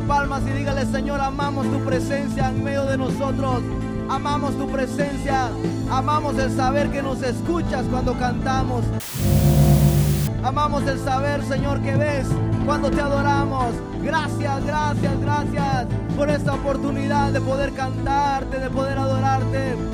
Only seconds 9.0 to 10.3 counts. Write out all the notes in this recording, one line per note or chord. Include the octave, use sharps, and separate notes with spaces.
G1 C#2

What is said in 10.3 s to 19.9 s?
Amamos el saber, Señor, que ves cuando te adoramos. Gracias, gracias, gracias por esta oportunidad de poder cantarte, de poder adorarte,